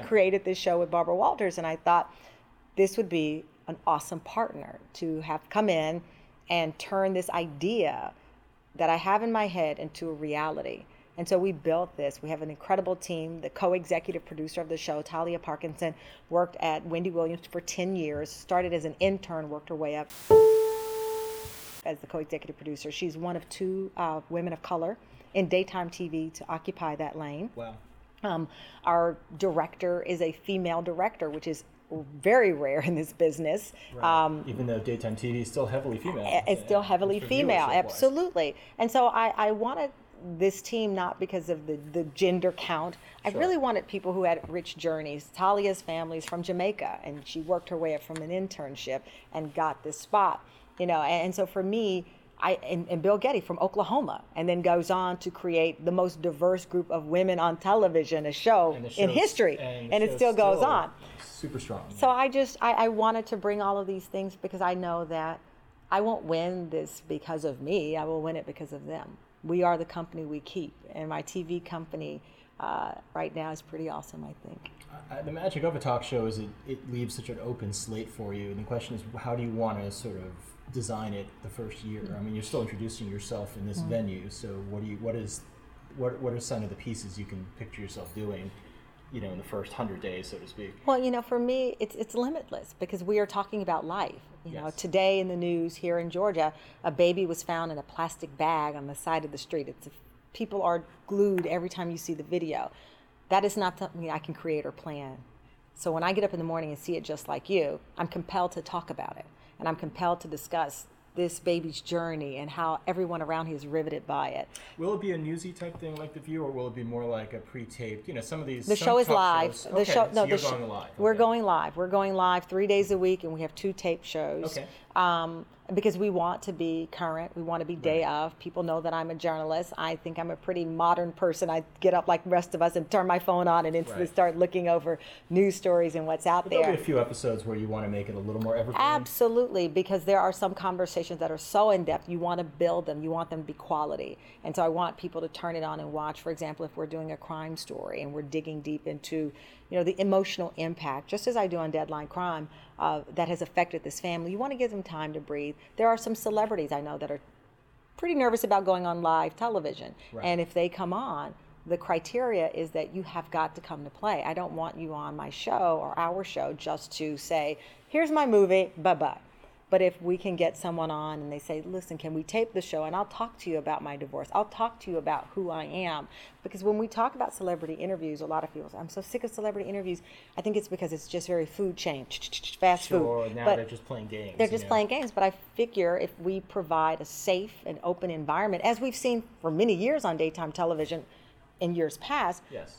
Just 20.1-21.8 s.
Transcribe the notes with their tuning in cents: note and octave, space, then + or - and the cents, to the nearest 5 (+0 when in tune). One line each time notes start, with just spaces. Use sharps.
A4 +0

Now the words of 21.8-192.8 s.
as the co executive producer. She's one of two uh, women of color in daytime TV to occupy that lane. Wow. Um, our director is a female director, which is very rare in this business. Um, Even though daytime TV is still heavily female. it's still heavily female, absolutely. And so I, I wanted this team not because of the, the gender count. I really wanted people who had rich journeys. Talia's family is from Jamaica, and she worked her way up from an internship and got this spot. You know, and, and so for me, I and, and Bill Geddie from Oklahoma, and then goes on to create the most diverse group of women on television, a show in history, the and it still goes on. Super strong. So I just I, I wanted to bring all of these things because I know that I won't win this because of me. I will win it because of them. We are the company we keep, and my TV company uh, right now is pretty awesome. I think. Uh, the magic of a talk show is it, it leaves such an open slate for you. And the question is, how do you want to sort of design it the first year? I mm-hmm. mean, you're still introducing yourself in this mm-hmm. venue. So what do you, what is, what, what are some of the pieces you can picture yourself doing you know, in the first hundred days, so to speak? Well, you know, for me, it's it's limitless because we are talking about life. You know, today in the news here in Georgia, a baby was found in a plastic bag on the side of the street. It's people are glued every time you see the video. That is not something I can create or plan. So when I get up in the morning and see it just like you, I'm compelled to talk about it, and I'm compelled to discuss this baby's journey and how everyone around here is riveted by it. Will it be a newsy type thing like The View, or will it be more like a pre-taped? You know, some of these. The show is live. shows- The okay, show, so no, you're the going show, live. We're okay. going live. We're going live three days a week, and we have two tape shows. Okay. Um, because we want to be current. We want to be day of. People know that I'm a journalist. I think I'm a pretty modern person. I get up like the rest of us and turn my phone on and instantly Right. start looking over news stories and what's out There'll there. be a few episodes where you want to make it a little more evergreen. Absolutely, because there are some conversations that are so in depth. You want to build them. You want them to be quality, and so I want people to turn it on and watch. For example, if we're doing a crime story and we're digging deep into, you know, the emotional impact, just as I do on Deadline Crime, uh, that has affected this family. You want to give them time to breathe. There are some celebrities I know that are pretty nervous about going on live television. And if they come on, the criteria is that you have got to come to play. I don't want you on my show or our show just to say, here's my movie, bye bye. But if we can get someone on and they say, listen, can we tape the show and I'll talk to you about my divorce? I'll talk to you about who I am. Because when we talk about celebrity interviews, a lot of people say, I'm so sick of celebrity interviews. I think it's because it's just very food chain, fast Sure, food. now But- they're just playing games. they're just know. playing games, but I figure if we provide a safe and open environment, as we've seen for many years on daytime television in years past, Yes.